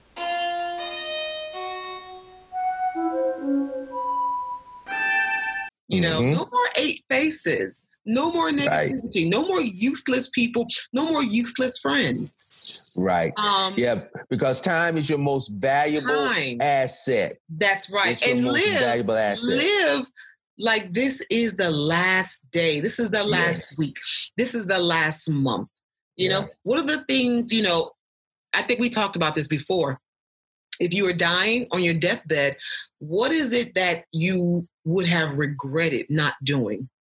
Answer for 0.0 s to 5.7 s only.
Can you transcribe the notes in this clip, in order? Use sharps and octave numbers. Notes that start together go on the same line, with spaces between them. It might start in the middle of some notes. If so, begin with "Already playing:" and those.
F4
D#5
F#4
F#5
E4
C5
C#4
C5
B5
G5 A5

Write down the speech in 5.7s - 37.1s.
You know, mm-hmm. no more eight faces. No more negativity. Right. No more useless people. No more useless friends. Right. Um, yeah, because time is your most valuable time. asset. That's right. It's and live, valuable asset. Live like this is the last day. This is the last yes. week. This is the last month. You yeah. know, what are the things, you know, I think we talked about this before. If you were dying on your deathbed, what is it that you would have regretted not doing?